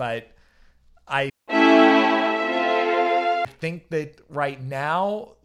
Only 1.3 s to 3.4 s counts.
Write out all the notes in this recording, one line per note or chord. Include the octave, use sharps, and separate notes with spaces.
A3 C#4 E4 G4 E5
E5
C4 F4 A4
F5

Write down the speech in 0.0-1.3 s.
But I